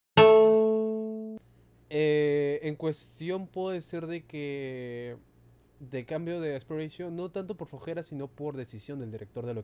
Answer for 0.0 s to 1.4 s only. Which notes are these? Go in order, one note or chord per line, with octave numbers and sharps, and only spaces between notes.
A3